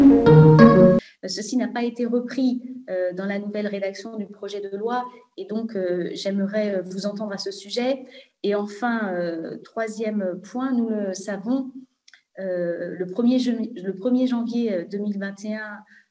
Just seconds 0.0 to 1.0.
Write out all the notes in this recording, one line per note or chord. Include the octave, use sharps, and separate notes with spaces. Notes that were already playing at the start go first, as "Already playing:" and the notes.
Already playing: C#4
A#3
D#3 A#4
D#3
A#3 C#5
F#3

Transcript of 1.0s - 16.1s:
Euh, Ceci n'a pas été repris dans la nouvelle rédaction du projet de loi et donc j'aimerais vous entendre à ce sujet. Et enfin, troisième point, nous le savons, le, 1er, je- le 1er janvier euh, 2021